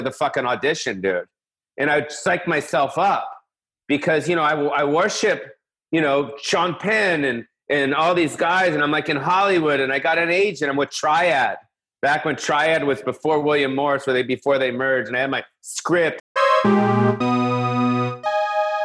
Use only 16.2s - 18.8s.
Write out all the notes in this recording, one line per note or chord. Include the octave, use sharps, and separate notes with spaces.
C5 C#5 D#5 C6 E6 G#6
A#2 G#3 G4
B2 B3 D#6
D#5 G#5